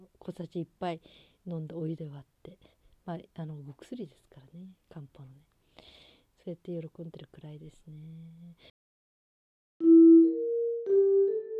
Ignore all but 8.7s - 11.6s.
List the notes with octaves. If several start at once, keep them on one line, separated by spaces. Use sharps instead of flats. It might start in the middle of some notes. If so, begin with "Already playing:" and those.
E4
A#4
G4
A4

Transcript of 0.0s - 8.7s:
小さじ1杯 飲んでお湯で割って。まああのお薬ですからね漢方のね。そうやって喜んでるくらいですね。